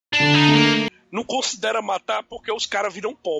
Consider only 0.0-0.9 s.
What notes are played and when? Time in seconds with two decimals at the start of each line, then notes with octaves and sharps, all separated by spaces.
0.13 D4
0.20 D3
0.34 D#4
0.48 A3
0.55 A#3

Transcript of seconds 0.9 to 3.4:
não considera matar porque os caras viram pó.